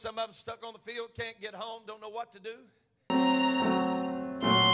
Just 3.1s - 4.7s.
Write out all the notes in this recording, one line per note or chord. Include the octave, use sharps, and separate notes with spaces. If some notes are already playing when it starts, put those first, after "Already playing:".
Already playing: F#3 A3 C4 A#5
F#3 A3 C4
A#2 F#3 A3 C6